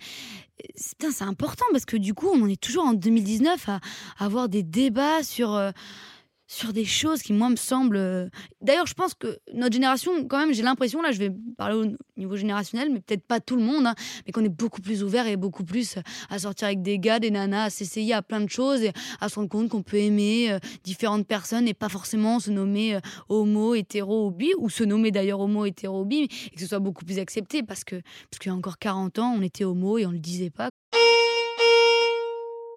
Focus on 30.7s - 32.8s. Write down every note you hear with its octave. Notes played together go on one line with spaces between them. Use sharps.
A#4
A#4